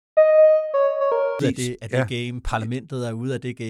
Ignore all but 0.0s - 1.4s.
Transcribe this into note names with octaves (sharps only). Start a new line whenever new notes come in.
D#5
C#5
C#5
A#4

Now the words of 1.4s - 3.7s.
ude af det, af det ja. game, parlamentet er ude af det game.